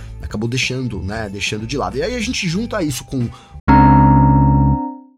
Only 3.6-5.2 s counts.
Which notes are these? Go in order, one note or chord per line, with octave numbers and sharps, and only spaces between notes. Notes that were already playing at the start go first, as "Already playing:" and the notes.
C#2 C#3 C4 D4 A#5